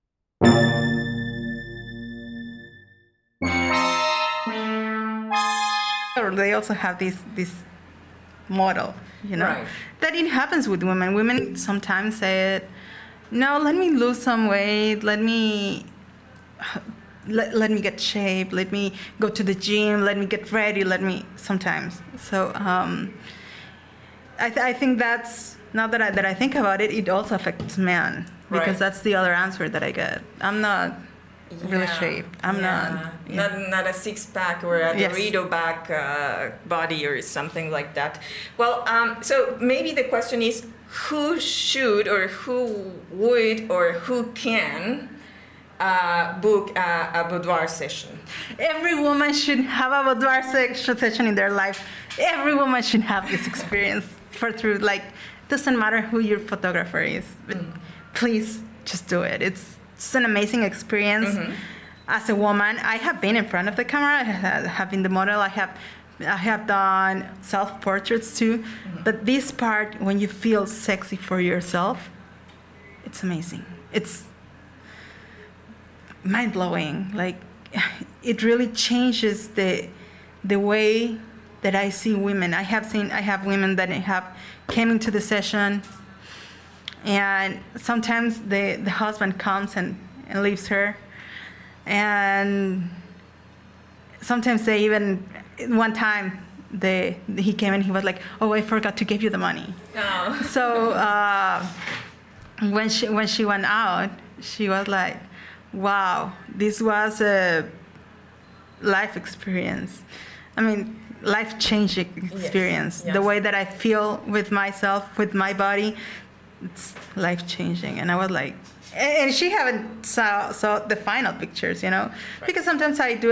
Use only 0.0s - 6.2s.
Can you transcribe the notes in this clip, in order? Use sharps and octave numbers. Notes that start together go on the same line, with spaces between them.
G1 A#2 A6
F2 C4 C#7
D#5 A5 A#5 C6 E6
A3
G#5 C6 D#6 A6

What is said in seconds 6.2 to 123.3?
are they also have this this model, you know, Right. that it happens with women. Women sometimes say it. No, let me lose some weight. Let me let, let me get shape. Let me go to the gym. Let me get ready. Let me sometimes. So um, I, th- I think that's now that I, that I think about it, it also affects men because Right. that's the other answer that I get. I'm not really Yeah, shaped. I'm yeah. not. yeah. Not not a six pack or a Yes. Dorito back uh, body or something like that. Well, um, so maybe the question is who should or who would or who can uh, book a, a boudoir session? Every woman should have a boudoir session in their life. Every woman should have this experience for through. Like, doesn't matter who your photographer is, but please just do it. It's, it's an amazing experience. As a woman, I have been in front of the camera. I have been the model. I have. I have done self portraits too, mm-hmm. but this part when you feel sexy for yourself, it's amazing. It's mind blowing. Like it really changes the the way that I see women. I have seen I have women that have came into the session and sometimes the, the husband comes and, and leaves her and sometimes they even one time they he came and he was like oh i forgot to give you the money No. so uh, when she when she went out, she was like, "Wow, this was a life experience. I mean, life changing experience. The yes. way that I feel with myself, with my body, it's life changing. And I was like, and she haven't saw, saw the final pictures, you know, because sometimes I do